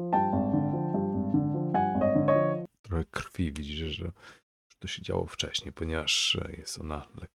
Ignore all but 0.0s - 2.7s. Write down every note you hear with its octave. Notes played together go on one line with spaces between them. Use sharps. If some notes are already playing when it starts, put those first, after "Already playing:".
Already playing: F3
G2 G5 A5
G#1
D3
F3
G2
G#1
D3
F3
G2 F#5 G#5
G#1
C#5 D#5
D3
C#5 D#5
F3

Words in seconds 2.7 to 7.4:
trochę krwi. Widzicie, że to się działo wcześniej, ponieważ jest ona